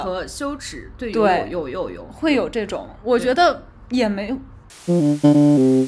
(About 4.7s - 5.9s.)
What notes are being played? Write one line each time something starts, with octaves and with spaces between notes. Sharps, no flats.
F3
D3
D3
D3
C3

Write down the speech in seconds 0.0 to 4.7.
和羞耻，对对。有有有。有会有这种，我觉得也没，